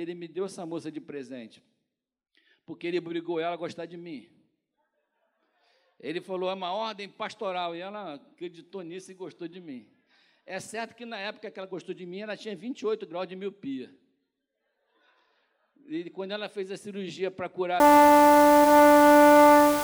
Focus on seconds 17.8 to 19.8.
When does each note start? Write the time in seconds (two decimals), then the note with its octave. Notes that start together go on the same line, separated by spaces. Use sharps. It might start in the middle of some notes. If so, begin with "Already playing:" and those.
Already playing: D4
18.66 D4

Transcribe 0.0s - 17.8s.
Ele me deu essa moça de presente porque ele obrigou ela a gostar de mim. Ele falou, é uma ordem pastoral, e ela acreditou nisso e gostou de mim. É certo que na época que ela gostou de mim, ela tinha 28 graus de miopia. E quando ela fez a cirurgia para curar